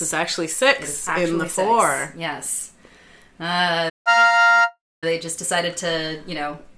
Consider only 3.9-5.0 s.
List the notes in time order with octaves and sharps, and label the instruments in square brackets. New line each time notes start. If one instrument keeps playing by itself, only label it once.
[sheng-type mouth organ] F5 A#5 F6